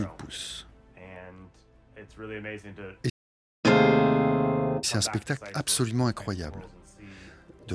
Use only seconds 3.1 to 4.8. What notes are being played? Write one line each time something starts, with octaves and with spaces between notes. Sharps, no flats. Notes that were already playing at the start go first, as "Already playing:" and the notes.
D#2 C3 A3 G#4 C5 F5